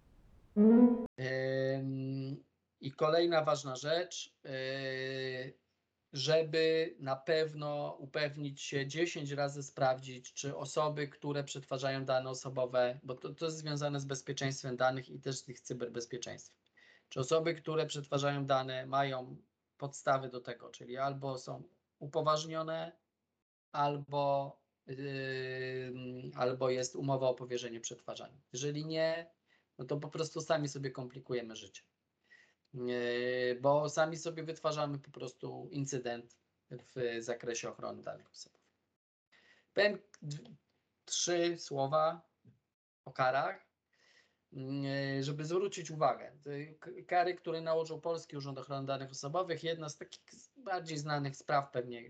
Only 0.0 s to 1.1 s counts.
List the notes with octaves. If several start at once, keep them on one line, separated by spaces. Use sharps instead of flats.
G#3
A3
A#3
B3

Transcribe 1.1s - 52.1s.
I kolejna ważna rzecz, e, żeby na pewno upewnić się, 10 razy sprawdzić, czy osoby, które przetwarzają dane osobowe, bo to, to jest związane z bezpieczeństwem danych i też z ich cyberbezpieczeństwem. Czy osoby, które przetwarzają dane, mają podstawy do tego, czyli albo są upoważnione, albo, yy, albo jest umowa o powierzenie przetwarzania. Jeżeli nie, no to po prostu sami sobie komplikujemy życie bo sami sobie wytwarzamy po prostu incydent w zakresie ochrony danych osobowych. Powiem trzy słowa o karach. Mm, żeby zwrócić uwagę. Kary, które nałożył Polski Urząd Ochrony Danych Osobowych, jedna z takich bardziej znanych spraw, pewnie,